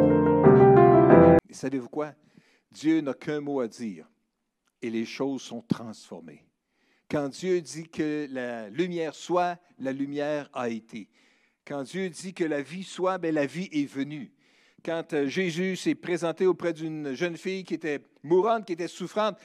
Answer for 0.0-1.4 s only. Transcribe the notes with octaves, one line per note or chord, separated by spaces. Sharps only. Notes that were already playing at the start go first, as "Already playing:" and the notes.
Already playing: F2 D3 A3 A#4 C5
A#4
A#4
D2 C3 G3 G4
G4
F4
E4
F2 E3 G3 E4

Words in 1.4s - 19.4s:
Et savez-vous quoi? Dieu n'a qu'un mot à dire et les choses sont transformées. Quand Dieu dit que la lumière soit, la lumière a été. Quand Dieu dit que la vie soit, bien, la vie est venue. Quand euh, Jésus s'est présenté auprès d'une jeune fille qui était mourante, qui était souffrante,